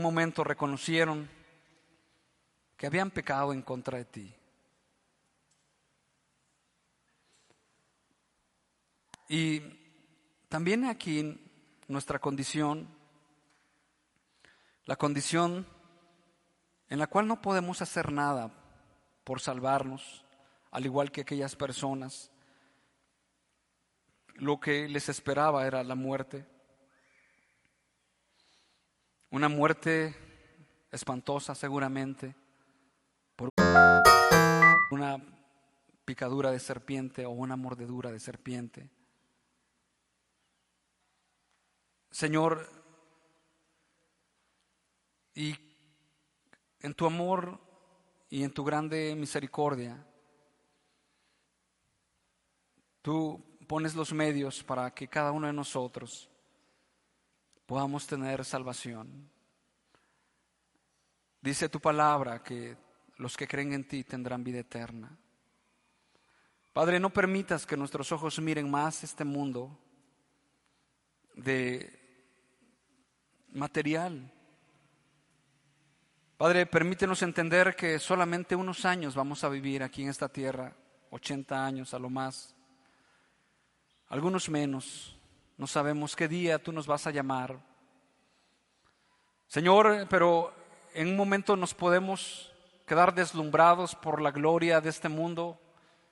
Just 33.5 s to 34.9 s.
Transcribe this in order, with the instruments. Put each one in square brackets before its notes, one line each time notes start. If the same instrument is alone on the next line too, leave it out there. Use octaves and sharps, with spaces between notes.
[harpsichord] F2
[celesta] F5 F#5 F6
[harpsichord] F#4 A#4 D#5
[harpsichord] E3 G5 [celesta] A#4
[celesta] D6 B6